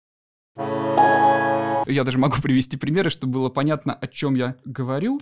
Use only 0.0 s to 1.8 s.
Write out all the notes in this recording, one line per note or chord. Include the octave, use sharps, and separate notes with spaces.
A2 C#3
G#5